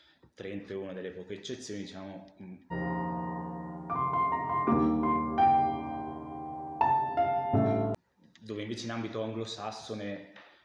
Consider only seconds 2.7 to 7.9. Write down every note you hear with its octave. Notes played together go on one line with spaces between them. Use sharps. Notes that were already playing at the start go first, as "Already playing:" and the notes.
Already playing: D#2 F3 A#5
D6
C6
C6
A#5
C6
D#2 D3 G3 A#3 D6
C6
G5
A5
F5
A1 G2 D3 A3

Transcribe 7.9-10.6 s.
dove invece in ambito anglosassone,